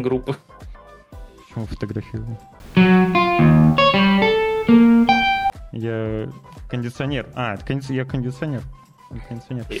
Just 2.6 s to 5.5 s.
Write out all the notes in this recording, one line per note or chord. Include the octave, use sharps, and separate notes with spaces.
F#3
F4
D#2
C#5
G3
A4
A#3
G5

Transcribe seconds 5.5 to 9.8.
Я кондиционер. А, это кондиционер. я кондиционер. Кондиционер.